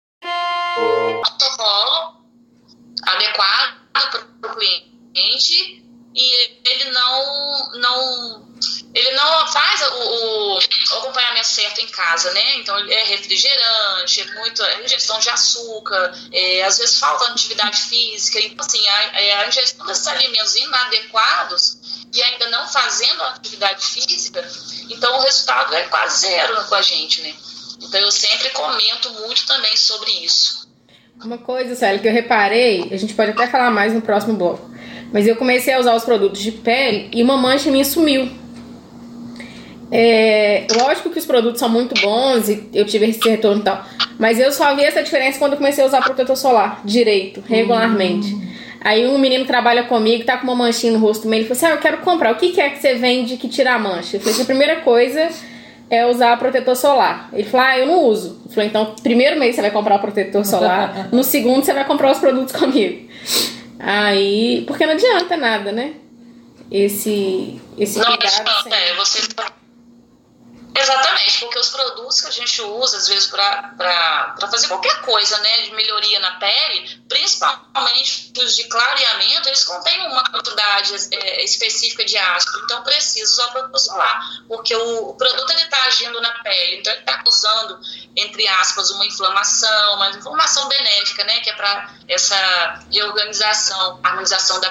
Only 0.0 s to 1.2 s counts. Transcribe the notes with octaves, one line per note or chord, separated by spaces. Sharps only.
F4
A2 A#4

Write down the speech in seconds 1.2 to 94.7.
protocolo adequado para o cliente e ele não, não ele não faz o, o- acompanhamento certo em casa, né? Então ele é refrigerante, é muito é ingestão de açúcar, é, às vezes falta atividade física, então assim, a, é, a ingestão desses alimentos inadequados e ainda não fazendo atividade física, então o resultado é quase zero com a gente, né? Então eu sempre comento muito também sobre isso. Uma coisa, Célio, que eu reparei, a gente pode até falar mais no próximo bloco, mas eu comecei a usar os produtos de pele e uma mancha minha sumiu. É, lógico que os produtos são muito bons e eu tive esse retorno e tal, mas eu só vi essa diferença quando eu comecei a usar protetor solar direito, regularmente. Aí um menino trabalha comigo, tá com uma manchinha no rosto também, ele falou assim: Ah, eu quero comprar. O que, que é que você vende que tira a mancha? Eu falei: a primeira coisa é usar protetor solar. Ele falou: Ah, eu não uso. Eu falei: Então, primeiro mês você vai comprar o protetor solar, no segundo você vai comprar os produtos comigo. Aí, porque não adianta nada, né? Esse, esse Não cuidado. sem- é, você. Exatamente, porque os produtos que a gente usa, às vezes, para fazer qualquer coisa, né, de melhoria na pele, principalmente os de clareamento, eles contêm uma quantidade é, específica de ácido, então precisa usar protetor solar, porque o, o produto está agindo na pele, então ele está causando, entre aspas, uma inflamação, uma inflamação benéfica, né, que é para essa reorganização, harmonização da